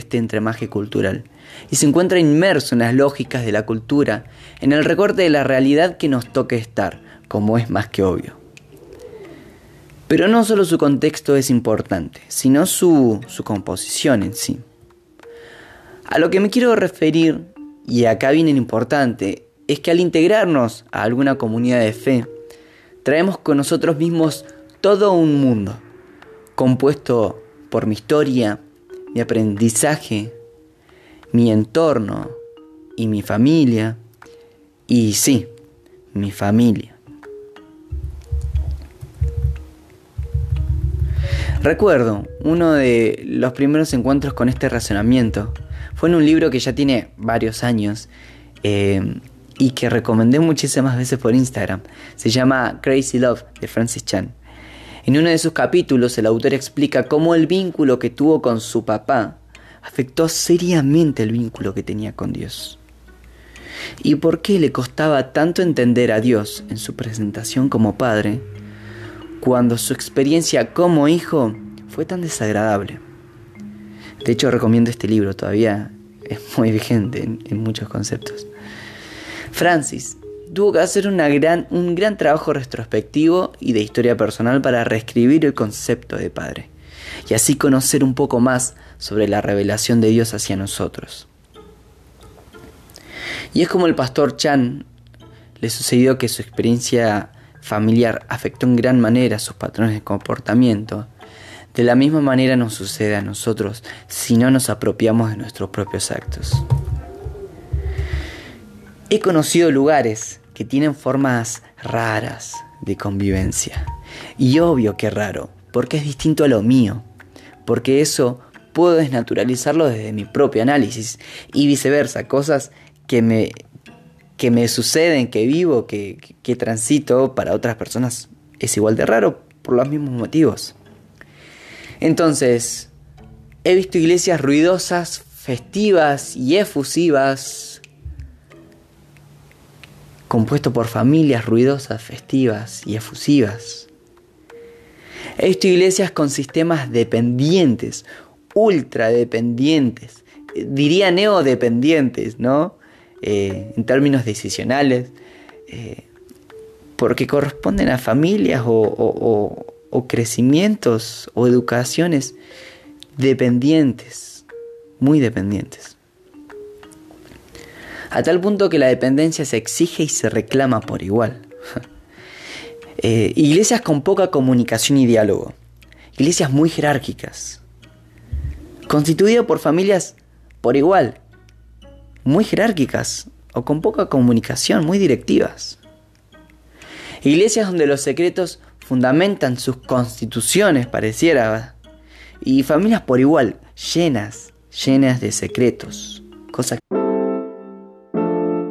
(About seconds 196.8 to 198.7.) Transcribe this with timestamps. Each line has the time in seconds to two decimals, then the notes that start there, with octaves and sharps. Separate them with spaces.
196.91 G3 C4 E4 A4
198.14 F3 A3 D4 A4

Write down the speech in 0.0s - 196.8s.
este entremaje cultural y se encuentra inmerso en las lógicas de la cultura, en el recorte de la realidad que nos toque estar, como es más que obvio. Pero no solo su contexto es importante, sino su, su composición en sí. A lo que me quiero referir, y acá viene lo importante, es que al integrarnos a alguna comunidad de fe, traemos con nosotros mismos todo un mundo, compuesto por mi historia, mi aprendizaje, mi entorno y mi familia. Y sí, mi familia. Recuerdo uno de los primeros encuentros con este razonamiento. Fue en un libro que ya tiene varios años. Eh, y que recomendé muchísimas veces por Instagram. Se llama Crazy Love de Francis Chan. En uno de sus capítulos el autor explica cómo el vínculo que tuvo con su papá afectó seriamente el vínculo que tenía con Dios. Y por qué le costaba tanto entender a Dios en su presentación como padre cuando su experiencia como hijo fue tan desagradable. De hecho recomiendo este libro, todavía es muy vigente en, muchos conceptos. Francis tuvo que hacer gran, un gran trabajo retrospectivo y de historia personal para reescribir el concepto de padre y así conocer un poco más sobre la revelación de Dios hacia nosotros. Y es como el pastor Chan le sucedió que su experiencia familiar afectó en gran manera sus patrones de comportamiento. De la misma manera nos sucede a nosotros si no nos apropiamos de nuestros propios actos. He conocido lugares que tienen formas raras de convivencia. Y obvio que raro, porque es distinto a lo mío. Porque eso puedo desnaturalizarlo desde mi propio análisis. Y viceversa, cosas que me que me suceden, que vivo, que, que, transito para otras personas es igual de raro por los mismos motivos. Entonces, he visto iglesias ruidosas, festivas y efusivas, compuesto por familias ruidosas, festivas y efusivas. He visto iglesias con sistemas dependientes, ultra dependientes, diría neodependientes, ¿no? Eh, en términos decisionales, eh, porque corresponden a familias o crecimientos o educaciones dependientes, muy dependientes. A tal punto que la dependencia se exige y se reclama por igual. Eh, iglesias con poca comunicación y diálogo. Iglesias muy jerárquicas. Constituidas por familias por igual muy jerárquicas o con poca comunicación, muy directivas. Iglesias donde los secretos fundamentan sus constituciones, pareciera, y familias por igual, llenas, llenas de secretos, cosas